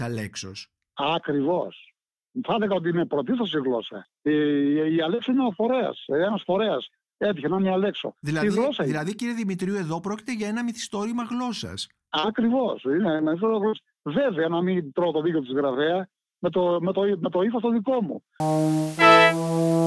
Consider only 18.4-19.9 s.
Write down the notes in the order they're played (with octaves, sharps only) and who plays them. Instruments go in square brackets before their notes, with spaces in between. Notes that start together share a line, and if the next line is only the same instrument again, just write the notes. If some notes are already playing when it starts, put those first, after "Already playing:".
Already playing: [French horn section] D#3
[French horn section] E3 [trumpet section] E4 A4 E5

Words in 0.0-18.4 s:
Αλέξος. Ακριβώς. Θα έλεγα ότι είναι πρωτίστως η γλώσσα. Η, η, η Αλέξο είναι ο φορέας, ένας φορέας έτυχε να είναι Αλέξο. Δηλαδή, γλώσσα δηλαδή κύριε Δημητρίου, εδώ πρόκειται για ένα μυθιστόρημα γλώσσας. Ακριβώς. Είναι ένα γλώσσας. Βέβαια, να μην τρώω το δίκιο της γραφέα με το, με το, με το ύφος το δικό μου.